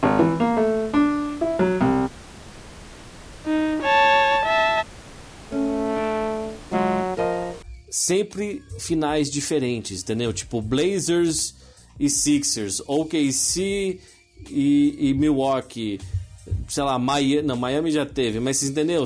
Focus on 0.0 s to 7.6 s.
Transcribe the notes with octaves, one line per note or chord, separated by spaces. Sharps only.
G#1
E3
A#3
A3
D4
E4
F#3
C2
D#4
C#5 A5
E5 A5
A3 C#4
D4
D3 F#3 G#3 F4
F3 A#4 D#5